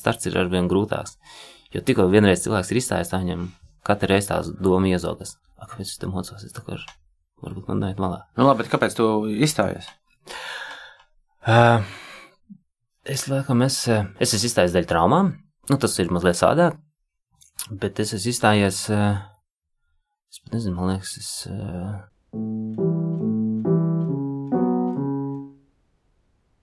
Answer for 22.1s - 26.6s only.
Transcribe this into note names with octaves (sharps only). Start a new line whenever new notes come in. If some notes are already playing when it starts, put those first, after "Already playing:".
A2
E3 G3
A2
E3 G3
C#3
F#3 B3
C#3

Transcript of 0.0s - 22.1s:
starts ir arvien grūtāks. Jo tikko vienreiz cilvēks ir izstājies, tā viņam katru reizi tās doma iezogas. Kāpēc es te mocos, es kā varbūt man neiet malā. Nu, labi, bet kāpēc tu izstājies? Uh, es laikam, es, es esmu izstājies dēļ traumām. Nu, tas ir mazliet sādāk. Bet es esmu izstājies. eh, Es pat nezinu, man liekas, es. eh,